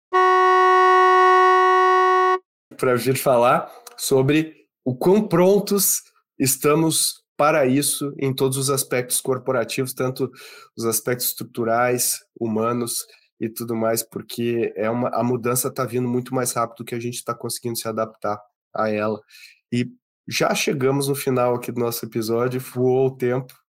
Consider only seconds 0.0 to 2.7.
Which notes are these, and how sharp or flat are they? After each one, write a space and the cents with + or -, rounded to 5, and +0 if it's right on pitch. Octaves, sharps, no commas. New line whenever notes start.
F#4 +0 B5 -45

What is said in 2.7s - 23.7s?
para vir falar sobre o quão prontos estamos para isso em todos os aspectos corporativos, tanto os aspectos estruturais, humanos e tudo mais, porque é uma, a mudança está vindo muito mais rápido do que a gente está conseguindo se adaptar a ela. E já chegamos no final aqui do nosso episódio, voou o tempo